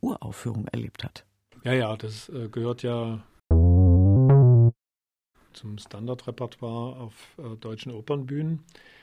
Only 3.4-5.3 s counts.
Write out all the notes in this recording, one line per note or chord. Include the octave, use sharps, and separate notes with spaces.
E2
F2
F#2
F2
F#2
G2
C3
C#3
B2
A#2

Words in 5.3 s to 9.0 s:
zum Standardrepertoire auf äh, deutschen Opernbühnen.